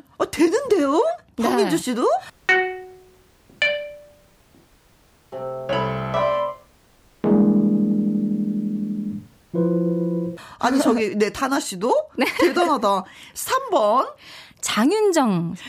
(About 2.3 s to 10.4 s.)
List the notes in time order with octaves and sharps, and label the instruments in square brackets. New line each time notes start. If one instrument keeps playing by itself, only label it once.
[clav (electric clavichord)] F#4
D5
[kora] C3 A3
[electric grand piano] C2 A4 [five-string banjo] C#5 B5
[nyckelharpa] D5 C6 [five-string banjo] E5 G5 [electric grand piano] B5 D6 E6
[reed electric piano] E3 G3 G#3 A#3 D4
[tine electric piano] F3 E4 F4 B4 C5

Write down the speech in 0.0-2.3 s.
어, 되는데요? 네. 박민주 씨도?